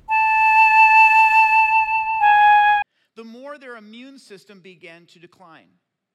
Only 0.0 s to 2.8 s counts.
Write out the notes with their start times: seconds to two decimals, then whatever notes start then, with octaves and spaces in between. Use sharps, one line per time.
0.08 A5
2.21 G#5